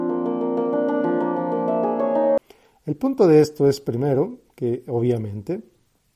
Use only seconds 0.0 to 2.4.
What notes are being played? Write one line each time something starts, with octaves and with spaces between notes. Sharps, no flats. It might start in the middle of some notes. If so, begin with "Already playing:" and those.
Already playing: F3 C4 D4
A#3
A#3
A#3
A#3
D4
D4
F3
A#3
F3
A#3
E5
G#4
C#5
D#4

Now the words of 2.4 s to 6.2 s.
El punto de esto es primero que obviamente